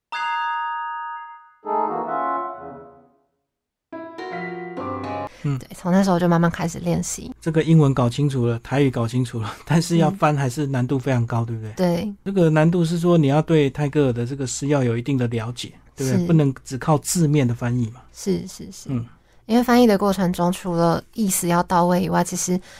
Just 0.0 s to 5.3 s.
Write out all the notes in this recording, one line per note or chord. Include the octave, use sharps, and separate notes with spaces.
A#5 D#6 F#6 G#6 C7 F7
G#3 A3 D#4 G#4 A4
E3 A#3 F#4
C#4 F4 E5 F#5
E2 C#3
E4
F#4 A#4 C6
F3 F5 B6
G2 C4 D6
C#3 G#3 C#6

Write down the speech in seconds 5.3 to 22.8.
嗯，对，从那时候就慢慢开始练习。这个英文搞清楚了，台语搞清楚了，但是要翻还是难度非常高，对不对？对，这个难度是说你要对泰戈尔的这个诗要有一定的了解。对，不能只靠字面的翻译嘛。是是是，嗯，因为翻译的过程中，除了意思要到位以外，其实，